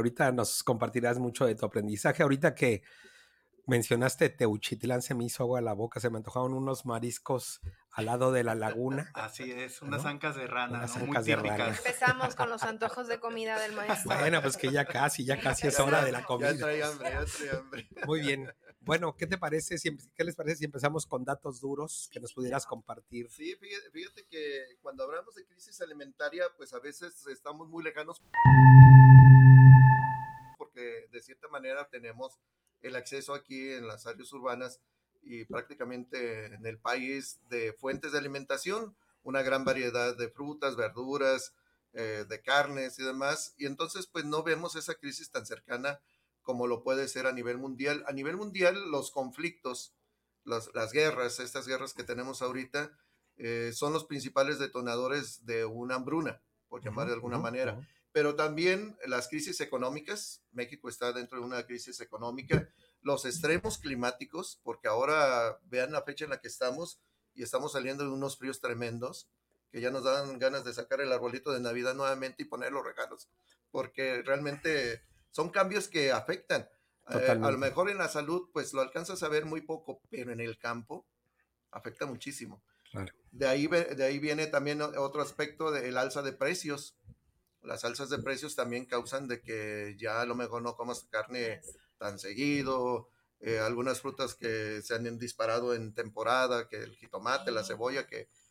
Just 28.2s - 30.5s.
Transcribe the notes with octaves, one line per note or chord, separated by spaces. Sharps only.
A#5
C3 A5
C3
C3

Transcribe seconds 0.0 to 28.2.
Ahorita nos compartirás mucho de tu aprendizaje. Ahorita que mencionaste Teuchitlán, se me hizo agua a la boca, se me antojaron unos mariscos al lado de la laguna. Así es, unas ¿No? ancas de rana, Unas ¿no? ancas muy de rana. típicas. Empezamos con los antojos de comida del maestro. Bueno, pues que ya casi, ya casi es hora de la Ya comida. trae hambre, ya trae hambre. Muy bien. Bueno, ¿qué te parece? Si, ¿Qué les parece si empezamos con datos duros que nos pudieras compartir? Sí, fíjate, fíjate que cuando hablamos de crisis alimentaria, pues a veces estamos muy lejanos